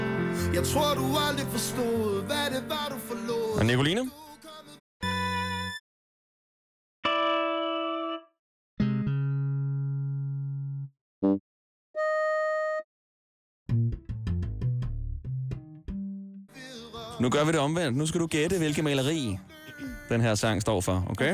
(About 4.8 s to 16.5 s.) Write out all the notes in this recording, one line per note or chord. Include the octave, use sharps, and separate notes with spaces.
F#2 B4 A6
E4 D5
C3 G#3
C#3
G2
D#5
A#2
E4
A2
F2
G#1
B2
D1
C3
D#3
G3